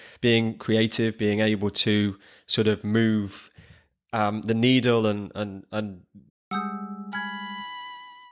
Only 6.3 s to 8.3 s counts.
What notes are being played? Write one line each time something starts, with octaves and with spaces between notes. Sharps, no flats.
G3 G#3 F#5 G#5 D#6 E6 G6
G#5 B5 F6 G#6